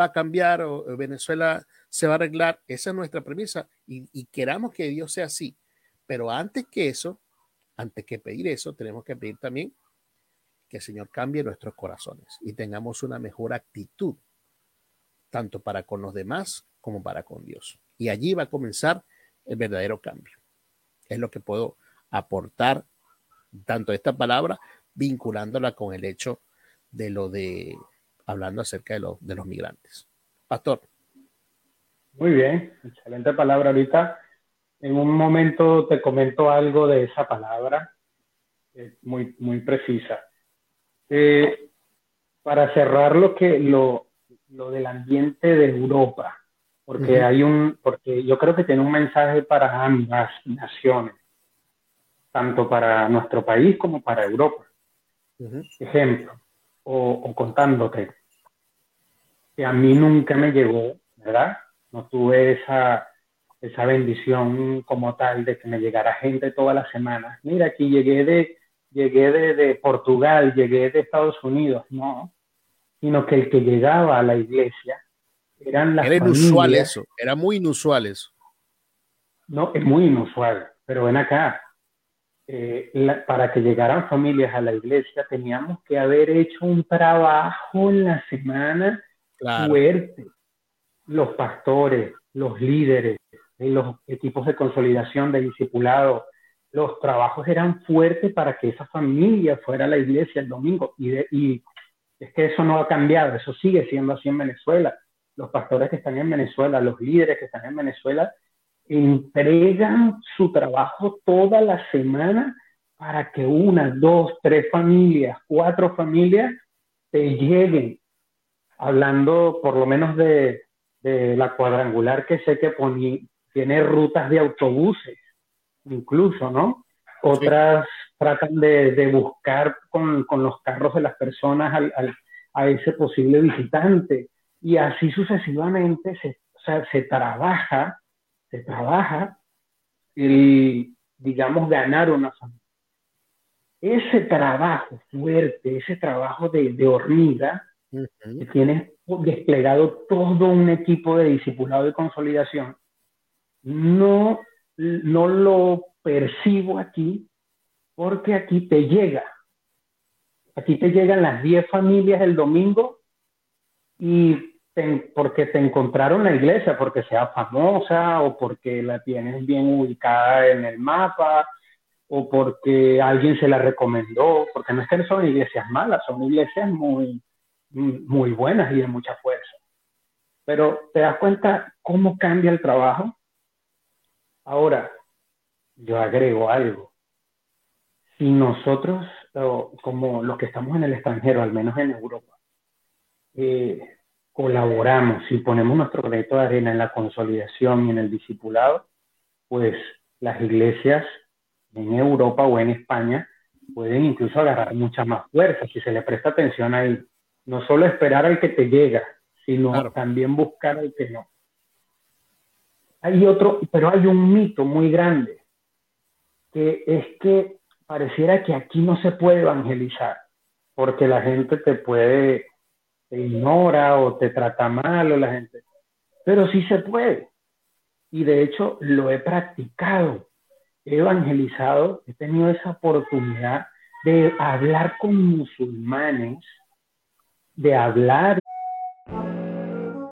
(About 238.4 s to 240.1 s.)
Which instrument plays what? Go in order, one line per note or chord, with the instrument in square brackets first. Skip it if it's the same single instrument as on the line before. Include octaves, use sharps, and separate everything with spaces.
[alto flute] F#5
[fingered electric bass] A2 F3 [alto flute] A3
[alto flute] C#5
A#4
C#4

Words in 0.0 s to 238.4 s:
a cambiar o Venezuela se va a arreglar. Esa es nuestra premisa y, y queramos que Dios sea así. Pero antes que eso, antes que pedir eso, tenemos que pedir también que el Señor cambie nuestros corazones y tengamos una mejor actitud, tanto para con los demás como para con Dios. Y allí va a comenzar el verdadero cambio. Es lo que puedo aportar tanto esta palabra vinculándola con el hecho de lo de hablando acerca de, de los migrantes. Pastor. Muy bien, excelente palabra ahorita en un momento te comento algo de esa palabra, muy, muy precisa. Eh, para cerrar lo que lo, lo, del ambiente de Europa, porque hay un, porque yo creo que tiene un mensaje para ambas naciones, tanto para nuestro país como para Europa. Ejemplo, o, o contándote que a mí nunca me llegó, ¿verdad? No tuve esa esa bendición como tal de que me llegara gente todas las semanas. Mira, aquí llegué de, llegué de, Portugal, llegué de Estados Unidos, no, sino que el que llegaba a la iglesia eran las Era inusual eso, era muy inusual eso. No, es muy inusual, pero ven acá. eh, para que llegaran familias a la iglesia, teníamos que haber hecho un trabajo en la semana fuerte. Los pastores, los líderes, eh, los equipos de consolidación de discipulado, los trabajos eran fuertes para que esa familia fuera a la iglesia el domingo. Y, y es que eso no ha cambiado, eso sigue siendo así en Venezuela. Los pastores que están en Venezuela, los líderes que están en Venezuela, entregan su trabajo toda la semana para que una, dos, tres familias, cuatro familias te lleguen. Hablando por lo menos de, la cuadrangular que sé que tiene rutas de autobuses, incluso, ¿no? Otras tratan de, buscar con, los carros de las personas a ese posible visitante. Y así sucesivamente se, se trabaja se trabaja y, digamos, ganar una familia. Ese trabajo fuerte, ese trabajo de, hormiga, que tiene desplegado todo un equipo de discipulado y consolidación, no, no lo percibo aquí porque aquí te llega. Aquí te llegan las 10 familias el domingo y porque te encontraron la iglesia, porque sea famosa o porque la tienes bien ubicada en el mapa o porque alguien se la recomendó, porque no es que son iglesias malas, son iglesias muy, muy buenas y de mucha fuerza. Pero te das cuenta cómo cambia el trabajo. Ahora, yo agrego algo. Nosotros, como los que estamos en el extranjero, al menos en Europa, eh, colaboramos y ponemos nuestro granito de arena en la consolidación y en el discipulado, pues las iglesias en Europa o en España pueden incluso agarrar mucha más fuerza si se le presta atención ahí. No solo esperar al que te llega, sino también buscar al que no. Hay otro, pero hay un mito muy grande, que es que pareciera que aquí no se puede evangelizar, porque la gente te puede te ignora o te trata mal o la gente. Pero sí se puede. Y de hecho lo he practicado. He evangelizado, he tenido esa oportunidad de hablar con musulmanes, de hablar